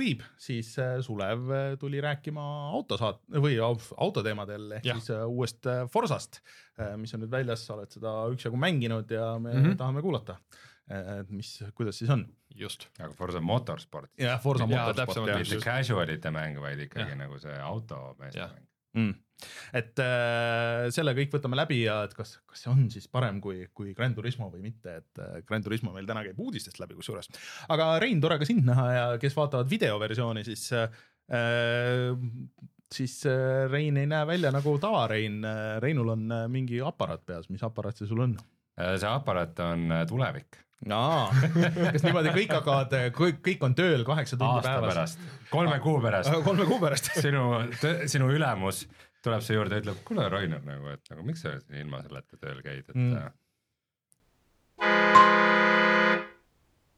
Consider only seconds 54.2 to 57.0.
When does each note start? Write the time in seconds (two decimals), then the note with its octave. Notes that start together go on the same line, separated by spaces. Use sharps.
54.80 F3 G#3 B4
55.15 C6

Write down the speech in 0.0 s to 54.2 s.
võib, siis äh, Sulev tuli rääkima autosaat- või autoteemadel ehk ja. siis uuest Forsast, mis on nüüd väljas, sa oled seda üksjagu mänginud ja me mm -hmm. tahame kuulata et mis, kuidas siis on. just. aga Forsa Motorsport. jah, Forsa Motorsport. mitte casual'ite mäng, vaid ikkagi ja. nagu see automeeste mäng mm.. et äh, selle kõik võtame läbi ja et kas, kas see on siis parem kui, kui Grand Turismo või mitte, et äh, Grand Turismo meil täna käib uudistest läbi kusjuures. aga Rein, tore ka sind näha ja kes vaatavad videoversiooni, siis äh, siis äh, Rein ei näe välja nagu tava-Rein, Reinul on äh, mingi aparaat peas, mis aparaat see sul on? Äh, see aparaat on tulevik aa, kas niimoodi kõik hakkavad, kõik, on tööl kaheksa tundi Aasta päevas? pärast, kolme kuu pärast. kolme kuu pärast sinu, sinu ülemus tuleb su juurde ütleb, kuule, Rainer nagu, et nagu miks sa ilma selleta tööl käid, et mm.